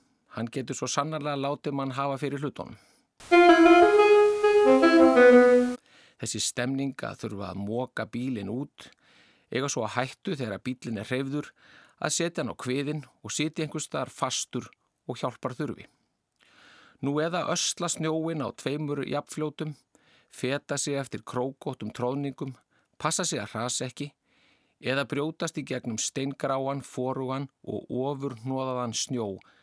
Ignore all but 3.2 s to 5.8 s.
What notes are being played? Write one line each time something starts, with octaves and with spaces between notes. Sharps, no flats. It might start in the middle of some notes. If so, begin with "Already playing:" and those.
F4
E4
F4
G#4
G#4
G#4
C4
E4
C4
B3
B3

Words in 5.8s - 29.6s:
Þessi stemning að þurfa að móka bílinn út, eiga svo að hættu þegar bílinn er hreyfður, að setja hann á kviðin og setja einhver staðar fastur og hjálpar þurfi. Nú eða ösla snjóin á tveimur jafnfljótum, feta sig eftir krókóttum tróðningum, passa sig að hrasa ekki, eða brjótast í gegnum steingráan, forugan og ofur hnoðaðan snjó